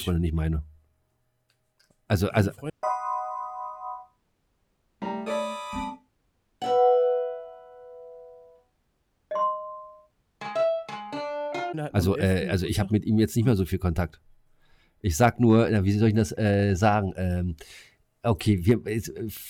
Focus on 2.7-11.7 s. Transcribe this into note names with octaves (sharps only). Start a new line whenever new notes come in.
D#5 F#5 B5 C6 D#6
G3 A3 A#5
A4 C#5 D5 B5 D6 D#6
G#3 C4 A5
B4 E5 F#5
D#5 C6
G#3
E5
G#3
D4
F4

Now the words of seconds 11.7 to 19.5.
also, am 11. äh, also ich habe mit ihm jetzt nicht mehr so viel Kontakt. Ich sag nur, na, wie soll ich das äh, sagen? Ähm, okay, wir, äh,